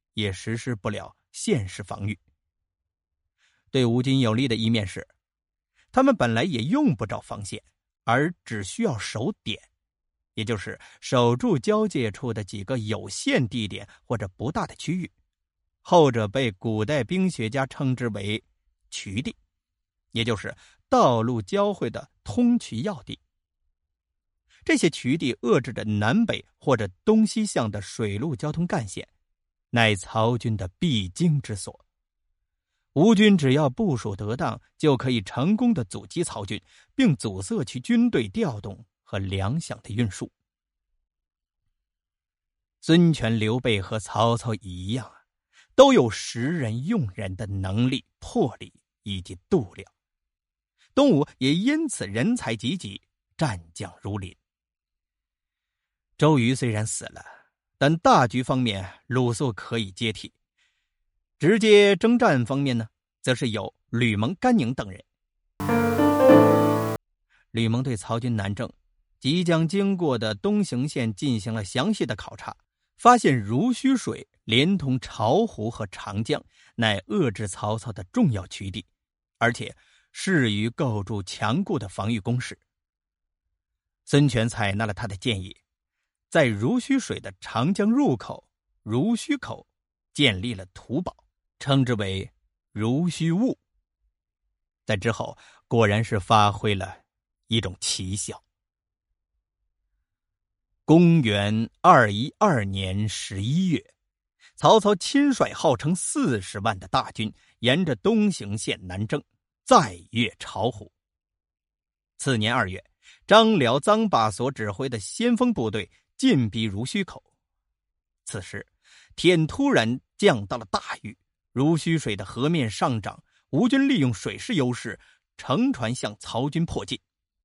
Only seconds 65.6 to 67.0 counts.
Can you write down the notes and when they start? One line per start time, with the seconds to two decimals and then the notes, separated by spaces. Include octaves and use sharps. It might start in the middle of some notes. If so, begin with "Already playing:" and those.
Already playing: G2 D3
65.69 A#3
65.98 D4
66.20 C4
66.29 A2 E3 D4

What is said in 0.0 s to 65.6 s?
也实施不了现实防御。对吴军有利的一面是。他们本来也用不着防线，而只需要守点，也就是守住交界处的几个有限地点或者不大的区域，后者被古代兵学家称之为“渠地”，也就是道路交汇的通衢要地。这些渠地遏制着南北或者东西向的水陆交通干线，乃曹军的必经之所。吴军只要部署得当，就可以成功的阻击曹军，并阻塞其军队调动和粮饷的运输。孙权、刘备和曹操一样，都有识人用人的能力、魄力以及度量。东吴也因此人才济济，战将如林。周瑜虽然死了，但大局方面鲁肃可以接替。直接征战方面呢，则是有吕蒙、甘宁等人。